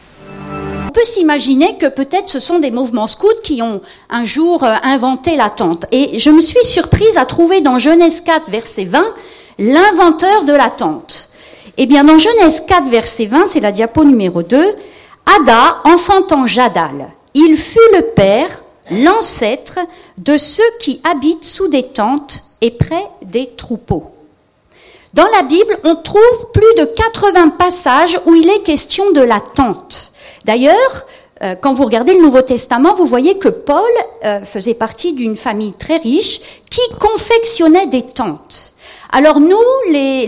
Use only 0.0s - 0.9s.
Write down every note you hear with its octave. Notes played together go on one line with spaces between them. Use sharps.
D#2 D3 G3 E6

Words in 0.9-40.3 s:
peut s'imaginer que peut-être ce sont des mouvements scouts qui ont un jour euh, inventé l'attente. Et je me suis surprise à trouver dans Genèse 4, verset 20, l'inventeur de l'attente. Eh bien, dans Genèse 4, verset 20, c'est la diapo numéro 2, Ada enfantant Jadal. Il fut le père l'ancêtre de ceux qui habitent sous des tentes et près des troupeaux. Dans la Bible, on trouve plus de 80 passages où il est question de la tente. D'ailleurs, euh, quand vous regardez le Nouveau Testament, vous voyez que Paul euh, faisait partie d'une famille très riche qui confectionnait des tentes. Alors nous, les,